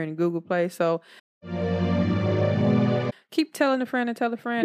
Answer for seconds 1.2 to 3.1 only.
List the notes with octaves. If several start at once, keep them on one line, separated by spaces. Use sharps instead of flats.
F#2 F3 A#3 D5
G#2 D#3 F#3
B2 G#3 B3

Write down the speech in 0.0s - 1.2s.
and Google Play. So